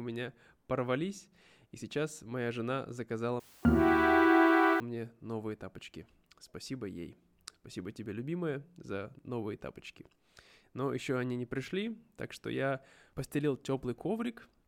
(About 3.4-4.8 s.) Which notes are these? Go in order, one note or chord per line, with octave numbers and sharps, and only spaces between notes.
D#2 E4 F#4 G4 F6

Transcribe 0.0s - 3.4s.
у меня порвались, и сейчас моя жена заказала